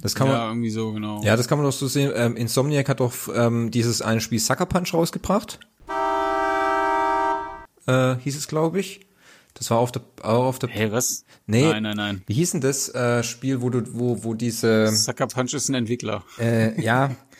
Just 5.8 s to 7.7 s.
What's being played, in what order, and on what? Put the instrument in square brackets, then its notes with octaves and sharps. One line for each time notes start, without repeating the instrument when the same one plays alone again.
[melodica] D#4 E4 G4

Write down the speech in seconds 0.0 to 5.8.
Das kann man, Ja, irgendwie so, genau. ja, das kann man doch so sehen. Ähm, Insomniac hat doch ähm, dieses eine Spiel Sucker Punch rausgebracht,